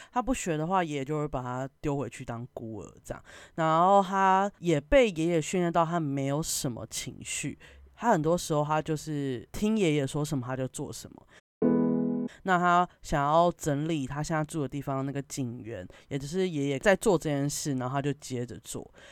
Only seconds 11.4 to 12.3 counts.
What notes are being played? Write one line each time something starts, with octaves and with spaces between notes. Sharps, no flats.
E3 G#3 B3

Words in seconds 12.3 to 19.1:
那他想要整理他现在住的地方那个景园，也就是爷爷在做这件事，然后他就接着做。